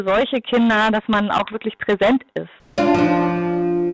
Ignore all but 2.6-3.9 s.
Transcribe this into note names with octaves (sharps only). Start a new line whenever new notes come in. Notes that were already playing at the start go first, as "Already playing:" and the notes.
D4 F4
F3 D4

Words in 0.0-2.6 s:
solche Kinder, dass man auch wirklich präsent ist